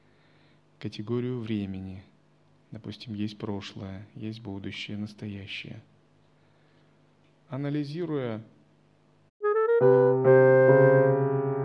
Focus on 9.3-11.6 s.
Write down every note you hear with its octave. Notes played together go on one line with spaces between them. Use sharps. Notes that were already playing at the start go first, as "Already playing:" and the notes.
G#4
A4
A#4
C3 B4
C3 C5
C#3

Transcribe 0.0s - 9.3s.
категорию времени. Допустим, есть прошлое, есть будущее, настоящее. Анализируя,